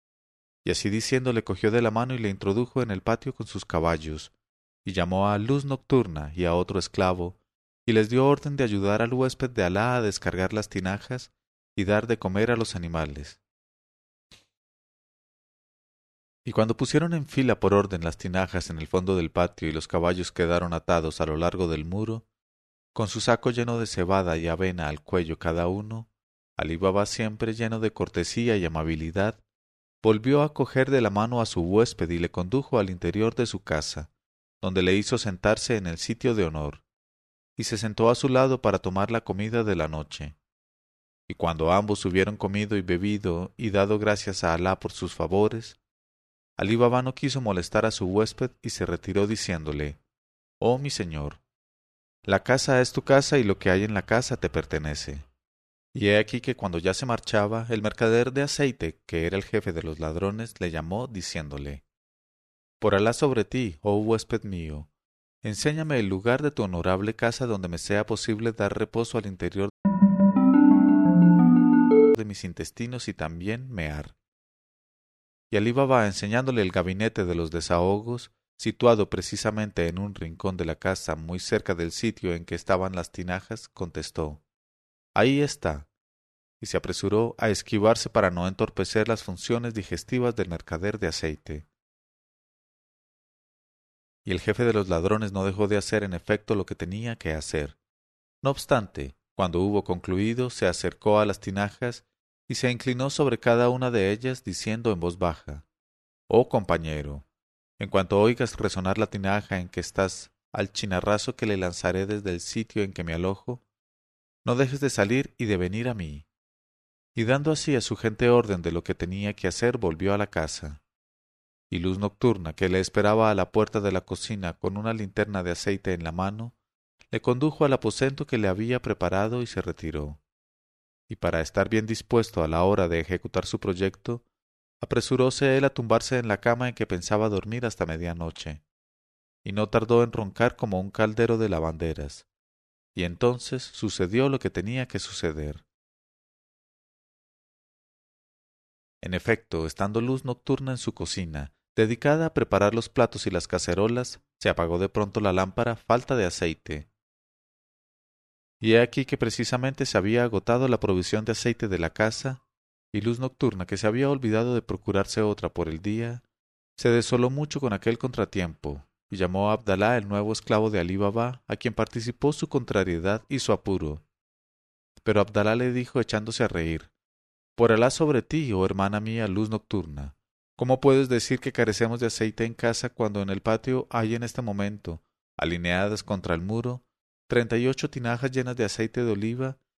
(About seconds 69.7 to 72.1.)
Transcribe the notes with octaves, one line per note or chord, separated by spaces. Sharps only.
G3
G3
G3
C4
D4
A3
D4
F3
D4
B3
D4
D4
A4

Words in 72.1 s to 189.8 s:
de mis intestinos y también mear. Y Alí Baba, enseñándole el gabinete de los desahogos, situado precisamente en un rincón de la casa muy cerca del sitio en que estaban las tinajas, contestó Ahí está. Y se apresuró a esquivarse para no entorpecer las funciones digestivas del mercader de aceite. Y el jefe de los ladrones no dejó de hacer en efecto lo que tenía que hacer. No obstante, cuando hubo concluido, se acercó a las tinajas y se inclinó sobre cada una de ellas, diciendo en voz baja Oh compañero, en cuanto oigas resonar la tinaja en que estás al chinarrazo que le lanzaré desde el sitio en que me alojo, no dejes de salir y de venir a mí. Y dando así a su gente orden de lo que tenía que hacer, volvió a la casa. Y Luz Nocturna, que le esperaba a la puerta de la cocina con una linterna de aceite en la mano, le condujo al aposento que le había preparado y se retiró. Y para estar bien dispuesto a la hora de ejecutar su proyecto, apresuróse él a tumbarse en la cama en que pensaba dormir hasta medianoche, y no tardó en roncar como un caldero de lavanderas y entonces sucedió lo que tenía que suceder. En efecto, estando luz nocturna en su cocina, dedicada a preparar los platos y las cacerolas, se apagó de pronto la lámpara falta de aceite. Y he aquí que precisamente se había agotado la provisión de aceite de la casa, y luz nocturna, que se había olvidado de procurarse otra por el día, se desoló mucho con aquel contratiempo, y llamó a Abdalá el nuevo esclavo de Alí Baba, a quien participó su contrariedad y su apuro. Pero Abdalá le dijo echándose a reír Por Alá sobre ti, oh hermana mía, luz nocturna. ¿Cómo puedes decir que carecemos de aceite en casa cuando en el patio hay en este momento, alineadas contra el muro, treinta y ocho tinajas llenas de aceite de oliva,